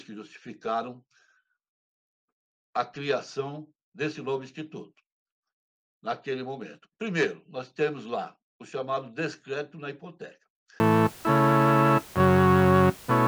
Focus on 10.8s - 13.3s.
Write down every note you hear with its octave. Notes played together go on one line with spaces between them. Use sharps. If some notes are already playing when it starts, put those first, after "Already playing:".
Already playing: A2 E3 A3
C#3 A3 E4
F#2 C#3 F#3
B2 A3 C#4 E4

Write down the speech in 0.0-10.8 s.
que justificaram a criação desse novo instituto naquele momento. Primeiro, nós temos lá o chamado descrédito na hipoteca.